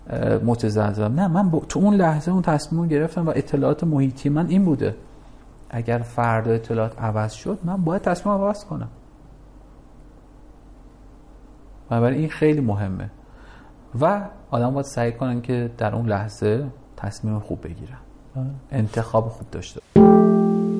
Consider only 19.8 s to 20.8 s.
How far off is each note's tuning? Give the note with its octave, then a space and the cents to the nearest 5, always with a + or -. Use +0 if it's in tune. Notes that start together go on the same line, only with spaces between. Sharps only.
F3 +5 A3 -25 G4 +0